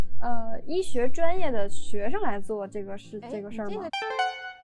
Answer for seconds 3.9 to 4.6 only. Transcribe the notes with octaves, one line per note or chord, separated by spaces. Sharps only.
G5
A4
C5
F#5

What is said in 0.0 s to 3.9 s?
呃医学专业的学生来做这个事哎这个事儿吗这个？